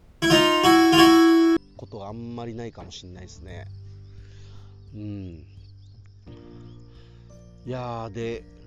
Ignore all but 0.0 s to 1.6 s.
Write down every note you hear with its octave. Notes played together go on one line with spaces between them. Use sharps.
E4
D#4 F4
E4 F#4
F4
E4 F#4